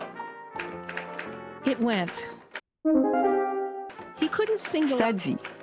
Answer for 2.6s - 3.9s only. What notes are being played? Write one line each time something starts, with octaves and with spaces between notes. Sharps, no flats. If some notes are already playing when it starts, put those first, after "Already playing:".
D#4
C4
G#4
F5
G4